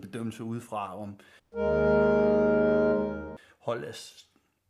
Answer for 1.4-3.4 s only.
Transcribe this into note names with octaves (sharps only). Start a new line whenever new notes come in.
D#2 G#3 A#4